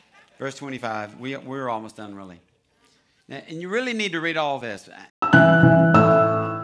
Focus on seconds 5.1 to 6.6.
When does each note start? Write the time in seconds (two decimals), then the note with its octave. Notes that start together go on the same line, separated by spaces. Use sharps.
5.22 E6
5.33 E3 F#6
5.63 E3
5.94 A2 E6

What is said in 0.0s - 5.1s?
verse 25, we, we're almost done, really. Now, and you really need to read all this.